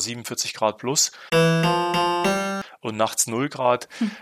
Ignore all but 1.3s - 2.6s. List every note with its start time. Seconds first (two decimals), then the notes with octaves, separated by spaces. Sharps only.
1.32 E3
1.63 F3
1.94 F3
2.25 G3